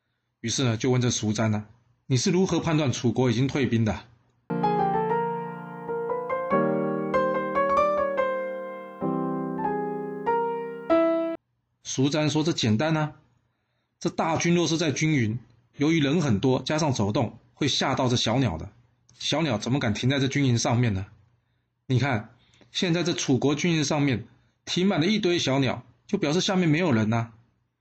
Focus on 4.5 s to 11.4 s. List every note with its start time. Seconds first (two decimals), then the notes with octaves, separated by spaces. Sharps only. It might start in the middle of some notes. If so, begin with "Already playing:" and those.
Already playing: D3 F3 A#3
4.63 G#4 G#5
4.79 G4 G5
4.94 A4 A5
5.10 A#4 A#5
5.88 A#4 A#5
6.09 B4 B5
6.30 C5 C6
6.50 D#3 G3 A#3 C#5 C#6
7.14 C5 C6
7.34 C5 C6
7.55 C#5 C#6
7.69 C#6
7.77 D5 D6
7.97 C#5 C#6
8.17 C5 C6
9.01 E3 G3 C4
9.58 A5
9.64 G#4 G#5
10.26 A#4 A#5
10.90 E4 E5